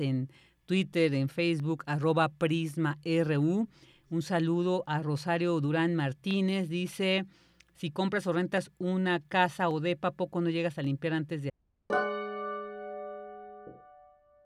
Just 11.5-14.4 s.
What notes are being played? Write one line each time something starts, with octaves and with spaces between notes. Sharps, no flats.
G#3 D5 F#5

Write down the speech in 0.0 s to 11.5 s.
en Twitter, en Facebook, arroba Prisma RU. Un saludo a Rosario Durán Martínez. Dice, si compras o rentas una casa o depa, poco no llegas a limpiar antes de